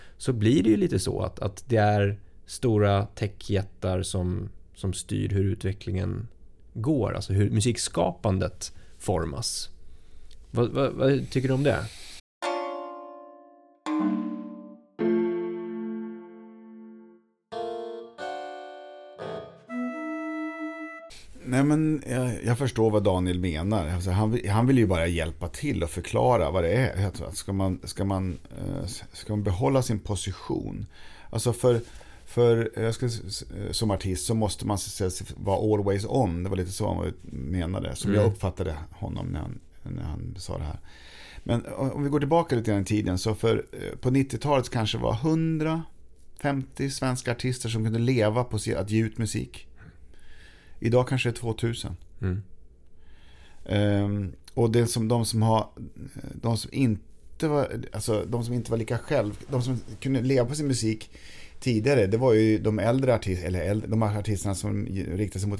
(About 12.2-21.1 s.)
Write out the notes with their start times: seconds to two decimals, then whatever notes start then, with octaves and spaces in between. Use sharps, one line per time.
12.42 C#4 D4 F4
13.86 D3 D#4
13.99 G3 A#3 D4
14.99 F3 A3
17.52 A3 A#3 F4
18.18 D4 F#4 C5 F5 F#5
19.19 E2 G#2 C3 A3
19.69 B3 E5
19.92 D#4